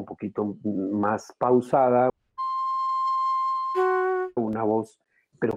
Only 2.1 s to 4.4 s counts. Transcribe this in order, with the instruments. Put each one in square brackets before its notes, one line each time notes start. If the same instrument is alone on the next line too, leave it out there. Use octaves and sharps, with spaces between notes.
[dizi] C6
[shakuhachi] F#4